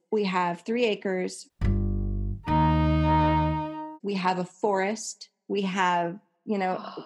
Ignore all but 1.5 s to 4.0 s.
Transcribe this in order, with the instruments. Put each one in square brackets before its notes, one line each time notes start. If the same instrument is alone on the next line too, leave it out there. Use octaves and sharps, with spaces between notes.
[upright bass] G1 G2
[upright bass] D#2 [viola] D#4 A#5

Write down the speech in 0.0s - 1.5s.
We have three acres.